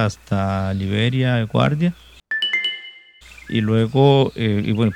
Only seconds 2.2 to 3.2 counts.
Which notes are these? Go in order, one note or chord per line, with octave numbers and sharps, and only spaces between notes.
A6
F#7
C7
F#7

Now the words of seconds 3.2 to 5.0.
y luego, eh, y bueno,